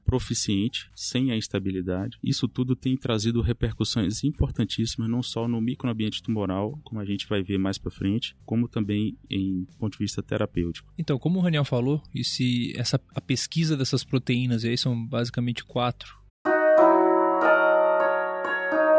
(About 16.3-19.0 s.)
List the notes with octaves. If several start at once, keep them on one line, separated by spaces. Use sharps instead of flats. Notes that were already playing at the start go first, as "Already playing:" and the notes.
D#4 F#4
F#3 E4
A#4 D#5 F#5 A5
C#5
C#5
D#4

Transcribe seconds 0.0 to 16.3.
proficiente, sem a instabilidade. Isso tudo tem trazido repercussões importantíssimas não só no microambiente tumoral, como a gente vai ver mais para frente, como também em ponto de vista terapêutico. Então, como o Raniel falou, e se essa a pesquisa dessas proteínas, aí são basicamente quatro